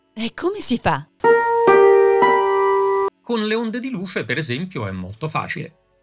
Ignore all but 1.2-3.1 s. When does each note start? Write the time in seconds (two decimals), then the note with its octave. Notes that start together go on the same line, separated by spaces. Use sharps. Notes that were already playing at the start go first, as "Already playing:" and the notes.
1.24 A#4
1.67 G4
2.22 B5